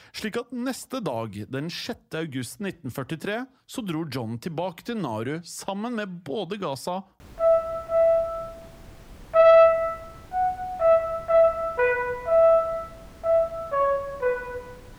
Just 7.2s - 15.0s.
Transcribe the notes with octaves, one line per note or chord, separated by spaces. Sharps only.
E5
E5
E5
F#5
E5
E5
B4
E5
E5
C#5
B4